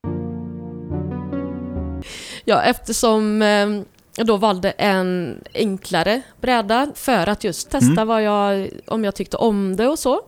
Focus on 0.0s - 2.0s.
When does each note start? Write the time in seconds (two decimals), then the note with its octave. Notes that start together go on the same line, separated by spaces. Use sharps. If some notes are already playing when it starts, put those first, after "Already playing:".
0.04 F#2 D3 F3 A#3
0.90 F2 D3 F#3
1.11 B3
1.32 C#4
1.75 D#2 C#3 F#3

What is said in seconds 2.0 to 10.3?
Ja, eftersom eh, då valde en enklare bräda för att just testa Mm. jag, om jag tyckte om det och så.